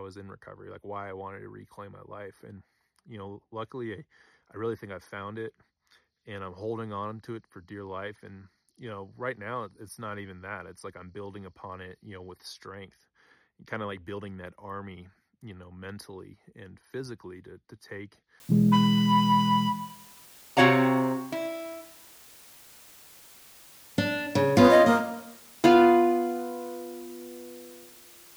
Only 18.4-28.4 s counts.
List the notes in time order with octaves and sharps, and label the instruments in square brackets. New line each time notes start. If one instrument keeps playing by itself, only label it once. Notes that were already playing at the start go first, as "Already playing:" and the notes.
[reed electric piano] B2 E3 G#3
[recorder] B5
[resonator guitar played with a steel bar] C3 C4 F#4 C#5 F5 A#5
E4
[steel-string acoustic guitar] D4
C#3
[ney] B3 [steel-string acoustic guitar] C#4 F4
[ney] D#5
[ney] A#3 [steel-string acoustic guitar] D#5
[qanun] B3 F4 F5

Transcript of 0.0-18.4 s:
was in recovery, like why I wanted to reclaim my life. And, you know, luckily I, I really think I've found it and I'm holding on to it for dear life. And, you know, right now it's not even that. It's like I'm building upon it, you know, with strength, kind of like building that army, you know, mentally and physically to, to take